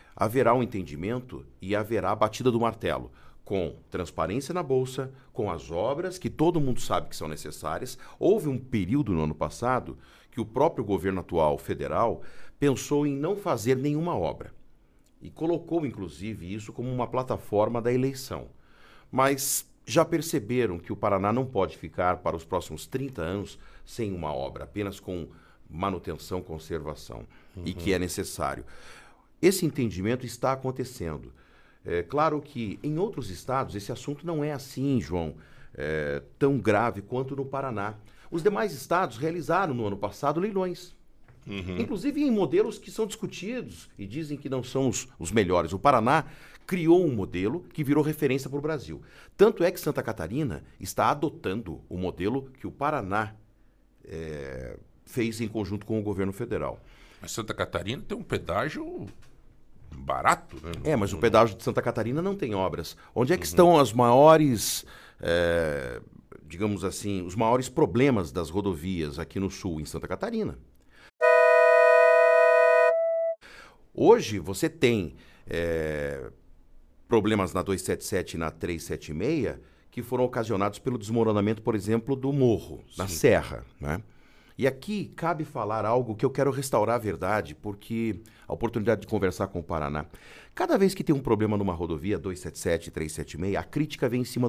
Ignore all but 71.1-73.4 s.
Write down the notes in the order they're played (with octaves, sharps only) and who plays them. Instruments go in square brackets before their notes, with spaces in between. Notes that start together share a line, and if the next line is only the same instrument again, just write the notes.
[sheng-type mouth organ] B4 D#5 [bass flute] E5